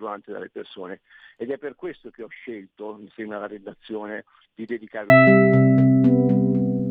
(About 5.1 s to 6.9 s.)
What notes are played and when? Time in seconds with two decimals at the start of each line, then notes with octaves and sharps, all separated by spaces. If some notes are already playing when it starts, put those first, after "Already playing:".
Already playing: C3 E5
5.27 G3
5.53 C3
5.78 C3
6.04 B3
6.29 G3
6.55 G3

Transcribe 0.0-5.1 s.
durante dalle persone. Ed è per questo che ho scelto, insieme alla redazione, di dedicare